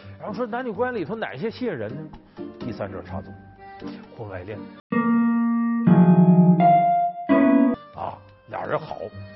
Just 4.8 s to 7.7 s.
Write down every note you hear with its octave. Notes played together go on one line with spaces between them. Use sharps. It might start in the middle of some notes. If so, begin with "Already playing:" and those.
A#3
D#3 F3 F#3 D#4 E4 G#4
F5
A#3 B3 C#4 E4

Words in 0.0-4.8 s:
然后说男女关系里头哪些吸引人呢？第三者插足，婚外恋